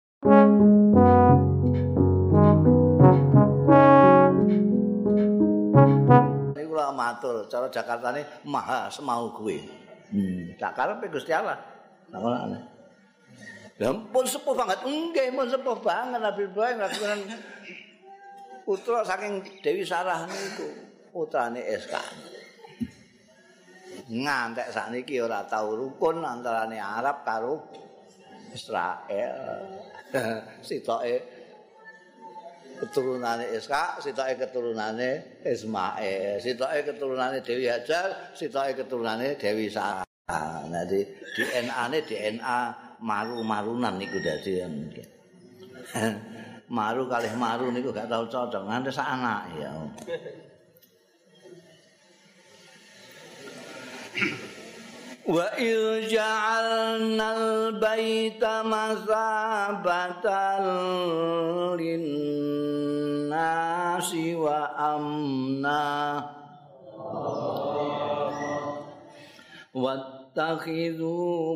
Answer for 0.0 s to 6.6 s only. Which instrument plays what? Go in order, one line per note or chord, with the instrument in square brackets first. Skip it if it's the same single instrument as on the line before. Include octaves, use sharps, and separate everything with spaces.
[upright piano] G#3 [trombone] C#4
[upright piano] G#3
[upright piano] F#2 [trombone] B3
[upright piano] C#3
B3
F#2
[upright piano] D#3 [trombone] G#3
[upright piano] B3
[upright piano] C#3 [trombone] F#3
[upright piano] C#3 [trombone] G#3
[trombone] C#4 [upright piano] D#4
[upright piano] F#3
G#3
B3
G#3
D#4
[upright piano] C#3 [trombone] C#4
[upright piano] C#3 [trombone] B3